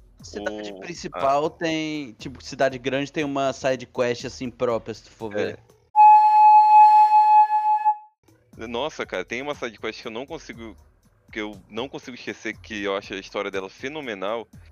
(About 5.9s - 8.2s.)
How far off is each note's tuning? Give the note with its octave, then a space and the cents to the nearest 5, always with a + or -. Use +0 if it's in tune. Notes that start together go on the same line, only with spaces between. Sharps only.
G#5 +45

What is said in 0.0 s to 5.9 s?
Cidade o- principal tem. Tipo, cidade grande tem uma side quest assim própria, se tu for É.